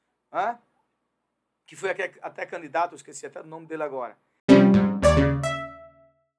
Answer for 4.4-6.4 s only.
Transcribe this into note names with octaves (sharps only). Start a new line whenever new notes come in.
C3 F3 G3 C#4
G#2
D#2 C#5 D5
C#3
E5